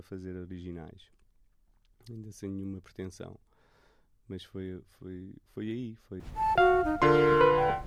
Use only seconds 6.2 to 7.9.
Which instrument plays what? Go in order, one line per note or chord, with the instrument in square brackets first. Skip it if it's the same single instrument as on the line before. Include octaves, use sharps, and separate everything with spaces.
[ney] A5
[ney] F#4 [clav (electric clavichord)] F5
[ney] D#4
[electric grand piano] D3 F4 C6 [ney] A#4
[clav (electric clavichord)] B4
[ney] G5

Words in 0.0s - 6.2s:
fazer originais. Ainda sem nenhuma pretensão. Mas foi, foi, foi aí, foi